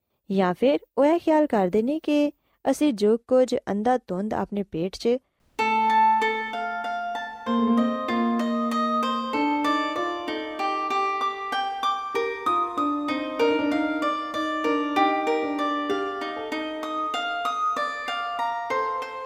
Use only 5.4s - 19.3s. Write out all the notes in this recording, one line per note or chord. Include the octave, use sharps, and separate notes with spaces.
A3 A4
A5
A4
F5
F5
A5
A#3 C5
A3
A#3
C4 D#5
A#3 F4
D#5
D#5
C5
D4 A4
D#4 D5
F4 D5
D#4 A4
G4
G4
D6
G5
D6
G4 A#4
F4 D#6
D4 D#6
C4 D#4
D4 A#4
D#4
D4
D#4 F5
D5
D#4 D5
D4 A#4
D#4 G4
A#4
D4
D5
G4 F5
D#4
A4
D#4
D#6
F5
D#6
D5
F5
A#5
A4 C5
C5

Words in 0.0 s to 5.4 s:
ਜਾਂ ਫਿਰ ਉਹ ਇਹ ਖਿਆਲ ਕਰਦੇ ਨੇ ਕਿ ਅਸੀਂ ਜੋ ਕੁਝ ਅੰਦਾ ਤੁੰਦ ਆਪਣੇ ਪੇਟ 'ਚ